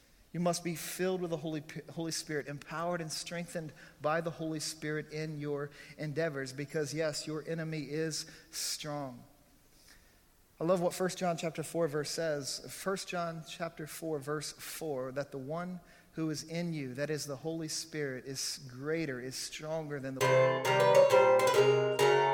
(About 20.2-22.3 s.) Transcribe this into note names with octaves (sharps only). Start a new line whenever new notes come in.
C3 E3 A3 C5
C3 D#3 G3 A#4
B4
C#5
A#2 G3 C5
C5
B4
C3 F3 G#3 A#4
C#3 F#3 A3 A#4